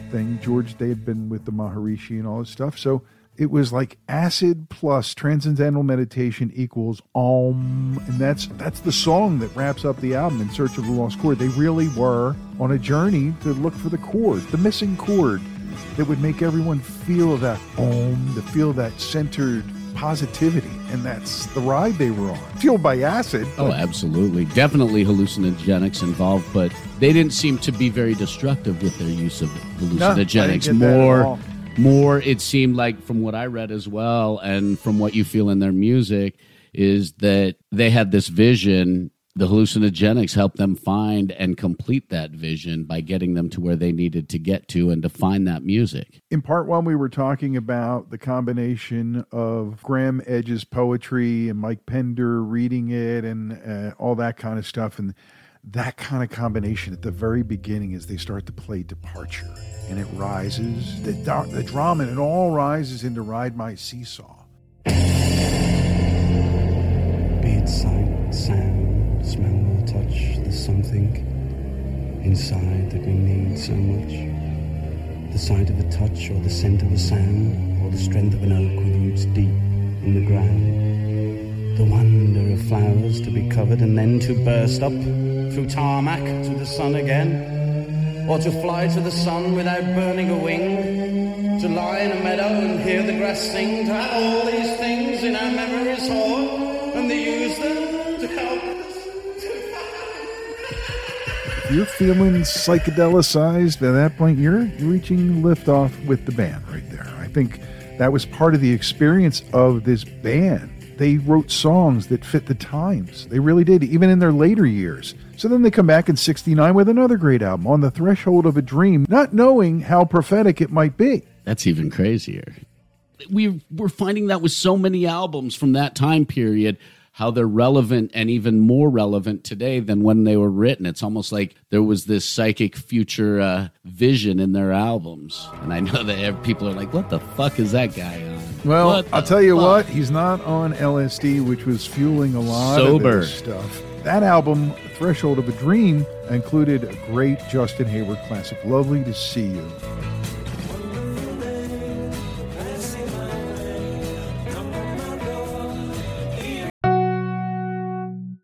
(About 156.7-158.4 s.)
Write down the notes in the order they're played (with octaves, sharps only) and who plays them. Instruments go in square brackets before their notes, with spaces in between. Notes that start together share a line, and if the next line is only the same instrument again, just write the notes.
[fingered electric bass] B2 F#3 [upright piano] F#4